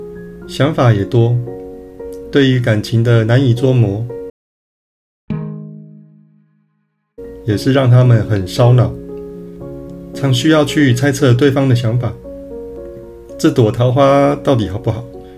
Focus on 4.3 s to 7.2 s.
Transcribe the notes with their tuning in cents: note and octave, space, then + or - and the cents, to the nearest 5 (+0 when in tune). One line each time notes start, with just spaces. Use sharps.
D#3 +0 G#3 +15